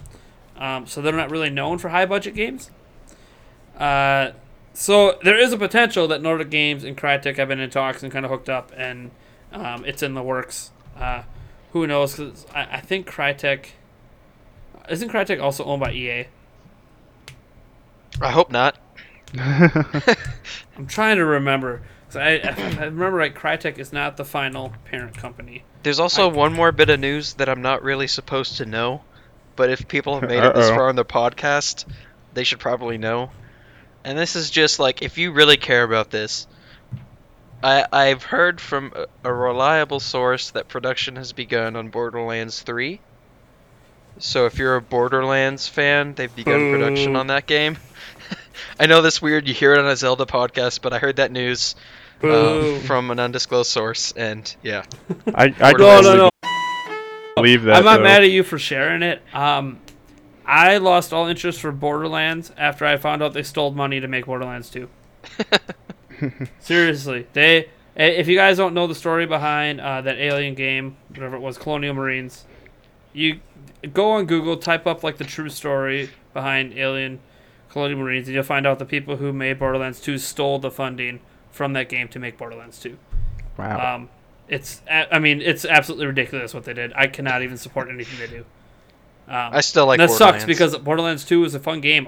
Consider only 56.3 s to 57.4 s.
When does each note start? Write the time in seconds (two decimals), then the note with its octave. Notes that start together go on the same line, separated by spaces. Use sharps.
56.43 B5
56.89 A4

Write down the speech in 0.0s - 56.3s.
Um, so they're not really known for high budget games. Uh, so there is a potential that Nordic Games and Crytek have been in talks and kind of hooked up, and um, it's in the works. Uh, who knows? Because I, I think Crytek isn't Crytek also owned by EA. I hope not. I'm trying to remember. 'Cause I, I remember right. Crytek is not the final parent company. There's also I- one more bit of news that I'm not really supposed to know, but if people have made it this far on the podcast, they should probably know. And this is just like if you really care about this, I I've heard from a, a reliable source that production has begun on Borderlands 3. So if you're a Borderlands fan, they've begun production on that game. I know this weird you hear it on a Zelda podcast, but I heard that news Boo. um, from an undisclosed source, and yeah. I, I No, can no, no, no.